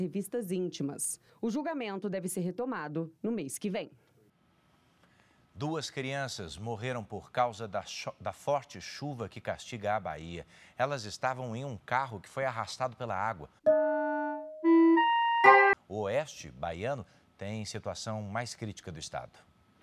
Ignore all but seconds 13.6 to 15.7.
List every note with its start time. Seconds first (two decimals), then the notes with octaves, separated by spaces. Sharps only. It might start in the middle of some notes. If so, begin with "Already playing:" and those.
13.66 D4 D#5
14.64 E4
14.97 A#5
15.44 G4 C5 G5 G#5 C6 B6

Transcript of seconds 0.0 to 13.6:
revistas íntimas. O julgamento deve ser retomado no mês que vem. Duas crianças morreram por causa da, da, forte chuva que castiga a Bahia. Elas estavam em um carro que foi arrastado pela água.